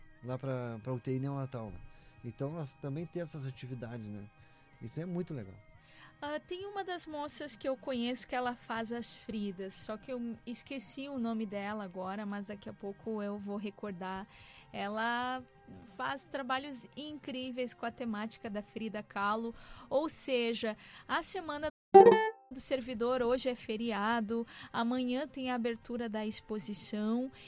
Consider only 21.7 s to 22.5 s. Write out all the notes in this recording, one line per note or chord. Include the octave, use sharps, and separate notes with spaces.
G4
A4
A#4
A4